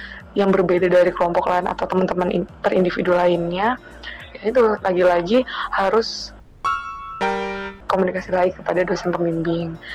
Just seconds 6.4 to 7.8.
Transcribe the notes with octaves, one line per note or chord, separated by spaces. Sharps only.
C#6 E6 F6
G3 A#4 G5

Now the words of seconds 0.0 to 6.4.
yang berbeda dari kelompok lain atau teman-teman per individu lainnya. ya itu lagi-lagi harus